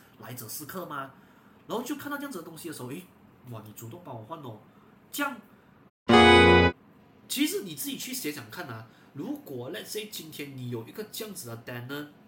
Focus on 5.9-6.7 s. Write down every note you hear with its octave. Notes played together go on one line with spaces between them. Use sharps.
F2 A#2 G#4 B4 F#5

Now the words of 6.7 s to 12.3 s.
其实你自己去想想看啊。如果 let's say 今天你有一个这样子的 tenant